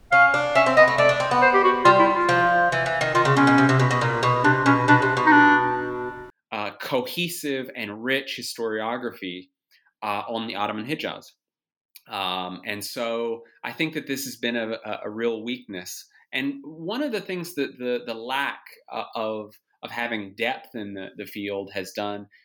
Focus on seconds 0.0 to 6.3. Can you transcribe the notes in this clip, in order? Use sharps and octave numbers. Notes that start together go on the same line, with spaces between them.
C#4 F5
D4
C#4 E5
C4
B3 D#5
A3
A3 D5
D4
C4
B3
C5
G4
F#4
G3 F4
E4
F4
F3
E3
E3
D#3
D#3 F4
C#3
B2 C#4
B2
C3
C3
B2
B2
A#2
B2
C3 D4
B2 C#4
B2 D4
C3
B2
D#4
D4